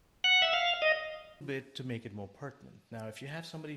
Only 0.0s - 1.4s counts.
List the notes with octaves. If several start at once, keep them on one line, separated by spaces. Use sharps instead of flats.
F#5
E5
F5
D#5